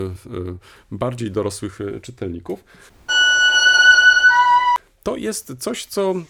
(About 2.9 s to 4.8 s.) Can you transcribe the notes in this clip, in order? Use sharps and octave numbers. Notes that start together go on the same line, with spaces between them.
F#6
B5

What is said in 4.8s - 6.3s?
to jest coś, co